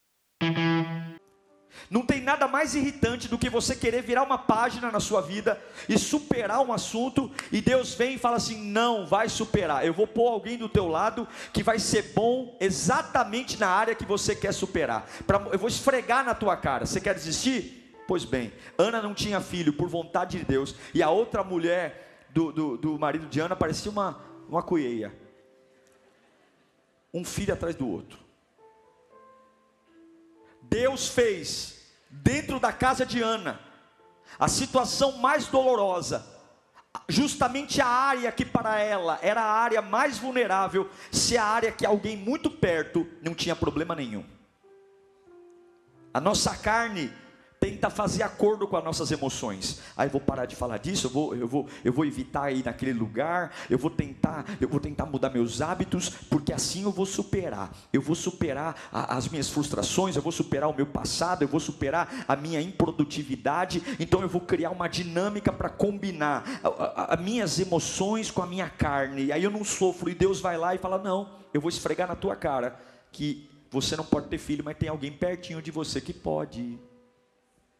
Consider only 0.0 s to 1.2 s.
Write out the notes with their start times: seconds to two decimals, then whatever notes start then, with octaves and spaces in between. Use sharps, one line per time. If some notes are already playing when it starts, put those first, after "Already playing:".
0.42 E3
0.57 E3